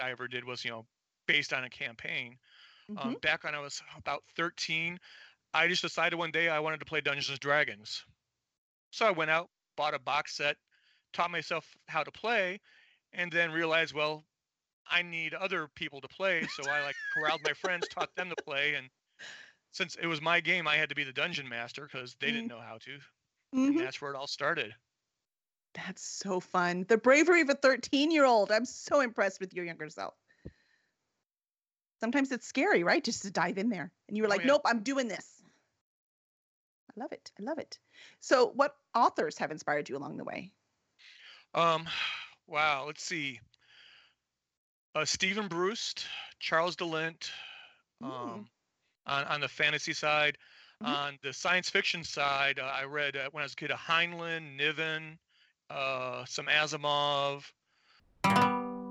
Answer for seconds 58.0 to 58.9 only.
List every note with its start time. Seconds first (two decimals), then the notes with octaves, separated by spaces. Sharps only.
58.24 G3
58.30 A#2
58.36 B3
58.41 G3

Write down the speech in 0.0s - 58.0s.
I ever did was you know based on a campaign. Um, Mhm. back when I was about 13, I just decided one day I wanted to play Dungeons and Dragons. So I went out, bought a box set, taught myself how to play, and then realized, well, I need other people to play. So I like corralled my friends, taught them to play, and since it was my game, I had to be the dungeon master because they didn't know how to, and Mhm. that's where it all started. That's so fun. The bravery of a 13 year old. I'm so impressed with your younger self. Sometimes it's scary, right? Just to dive in there. And you were Oh, like, yeah. nope, I'm doing this. I love it. I love it. So, what authors have inspired you along the way? Um, wow. Let's see. Uh, Steven Brust, Charles de Lint, um, Mm. on on the fantasy side. Mhm. On the science fiction side, uh, I read uh, when I was a kid, a Heinlein, Niven, uh, some Asimov,